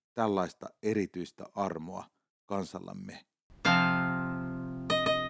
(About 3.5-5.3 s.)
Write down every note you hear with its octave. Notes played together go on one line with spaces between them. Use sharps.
C3 F3 C4 F5
D#5
D#5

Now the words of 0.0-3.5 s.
tällaista erityistä armoa kansallamme